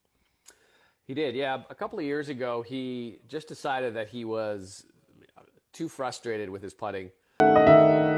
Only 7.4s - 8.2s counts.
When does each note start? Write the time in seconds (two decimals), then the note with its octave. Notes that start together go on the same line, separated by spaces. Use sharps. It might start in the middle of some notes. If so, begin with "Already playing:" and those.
Already playing: D#3 A3 E5 F#5
7.56 D#5
7.67 D#3 E5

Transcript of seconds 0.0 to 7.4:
He did, yeah. A couple of years ago, he just decided that he was too frustrated with his putting